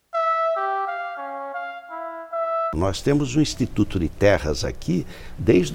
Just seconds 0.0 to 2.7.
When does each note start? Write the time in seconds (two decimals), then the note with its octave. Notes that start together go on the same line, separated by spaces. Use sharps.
0.14 E5
0.56 G4
0.87 F5
1.17 C#4
1.54 F5
1.91 E4
2.32 E5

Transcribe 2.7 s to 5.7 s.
Nós temos um Instituto de Terras aqui desde